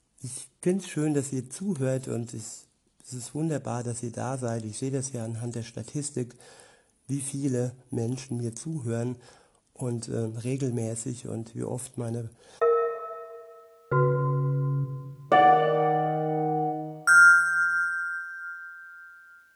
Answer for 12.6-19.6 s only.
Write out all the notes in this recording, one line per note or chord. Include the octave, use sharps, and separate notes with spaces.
A#4 E5
C#3 F#4 B4
D#3 D5 F#5
F6 G6